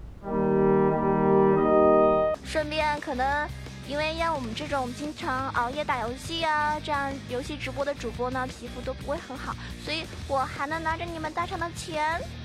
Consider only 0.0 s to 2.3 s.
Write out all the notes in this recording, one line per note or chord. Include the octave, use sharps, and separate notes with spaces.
D#2 D#3 G3
D#2 D#3 G3
D#2 D#3 G3 D#5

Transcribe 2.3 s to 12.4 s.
顺便可能。因为像我们这种经常熬夜打游戏啊，这样游戏直播的主播呢，皮肤都不会很好，所以我还能拿着你们打赏的钱，